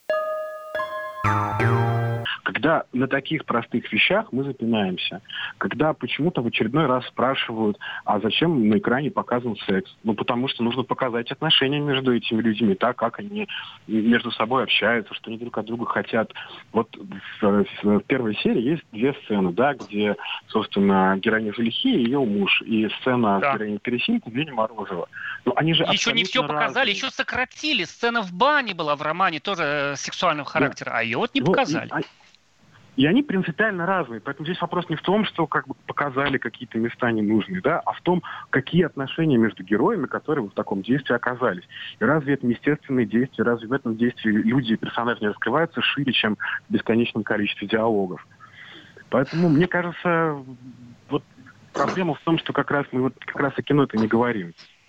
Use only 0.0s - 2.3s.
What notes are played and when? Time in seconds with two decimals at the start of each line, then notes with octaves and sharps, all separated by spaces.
0.10 D#5 D#6
0.75 D#5 C6 G#6
1.24 G#2 A5 D6 E6
1.60 A#2 G4